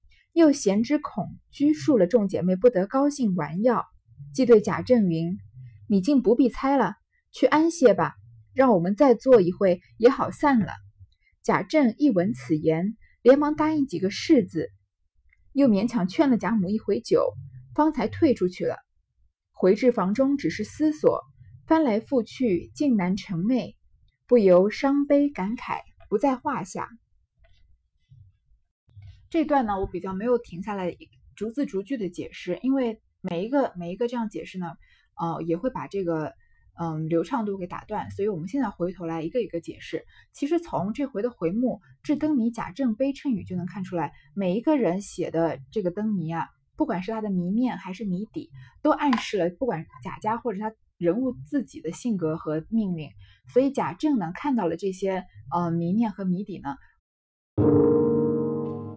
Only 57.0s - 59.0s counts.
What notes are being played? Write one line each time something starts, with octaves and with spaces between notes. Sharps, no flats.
G#2 D3 A#3